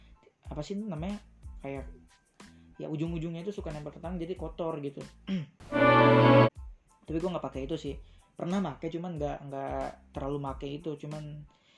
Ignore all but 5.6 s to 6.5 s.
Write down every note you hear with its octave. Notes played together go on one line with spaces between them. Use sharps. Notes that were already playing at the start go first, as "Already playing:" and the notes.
B2 A3 C#4 D4 E4 D5
C#4 C#5